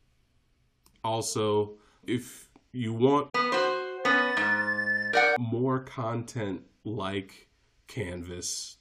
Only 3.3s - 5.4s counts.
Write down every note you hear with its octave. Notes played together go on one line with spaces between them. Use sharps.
B3
F#4 C5
B3 C#4 A6
G#2
A#4 D5 F#5 G6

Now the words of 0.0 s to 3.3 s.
Also if you want